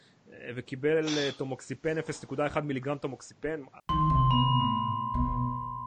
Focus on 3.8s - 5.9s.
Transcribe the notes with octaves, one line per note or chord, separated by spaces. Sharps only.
D#3 C6
C3
B2 B5
A2
B2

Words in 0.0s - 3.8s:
אה, וקיבל תומוקסיפן 0.1 מיליגרם תומוקסיפן,